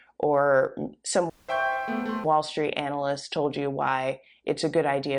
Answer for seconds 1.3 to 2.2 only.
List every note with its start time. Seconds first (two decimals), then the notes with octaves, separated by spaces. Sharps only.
1.48 C5 E5 G5 C6 C#6 G6
1.88 A3 B3
2.06 A3 C6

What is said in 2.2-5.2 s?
Wall Street analyst told you why it's a good idea